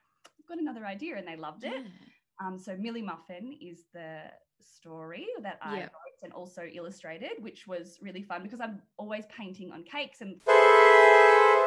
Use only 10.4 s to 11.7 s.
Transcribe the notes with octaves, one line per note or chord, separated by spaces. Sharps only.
G#4 A4 B4 C5 E5